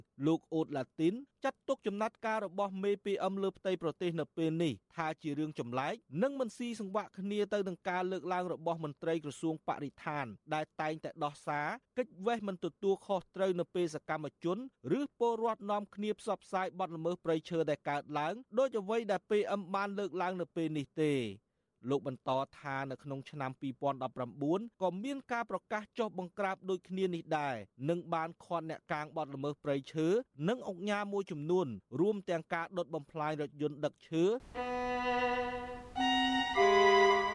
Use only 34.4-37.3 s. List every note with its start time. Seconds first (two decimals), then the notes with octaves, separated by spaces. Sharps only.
34.55 B3
35.97 C4 F#5 A#5
36.56 G#3 G4 F5 B5